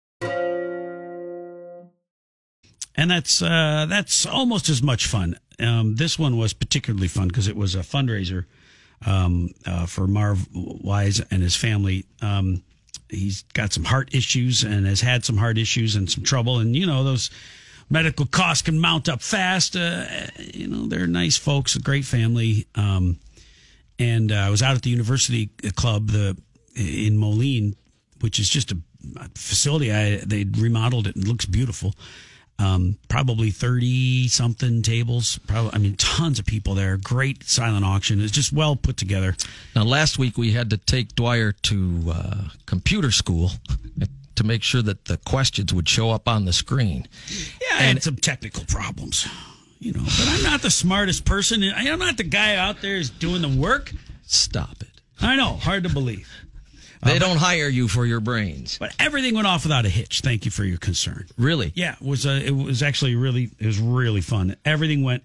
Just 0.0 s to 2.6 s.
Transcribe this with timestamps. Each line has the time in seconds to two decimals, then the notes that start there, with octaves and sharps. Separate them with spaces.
0.22 F3 C#4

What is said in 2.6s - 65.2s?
and that's uh, that's almost as much fun. Um, this one was particularly fun because it was a fundraiser um, uh, for Marv Wise and his family. Um, he's got some heart issues and has had some heart issues and some trouble, and you know those medical costs can mount up fast. Uh, you know, they're nice folks, a great family. Um, and uh, I was out at the university club, the in Moline, which is just a facility. I they remodeled it and it looks beautiful. Um, probably thirty something tables. Probably, I mean, tons of people there. Great silent auction. It's just well put together. Now, last week we had to take Dwyer to uh, computer school to make sure that the questions would show up on the screen. Yeah, I had some technical problems, you know. But I'm not the smartest person. I'm not the guy out there who's doing the work. Stop it. I know, hard to believe. They don't hire you for your brains. But everything went off without a hitch. Thank you for your concern. Really? Yeah, it was. Uh, it was actually really. It was really fun. Everything went.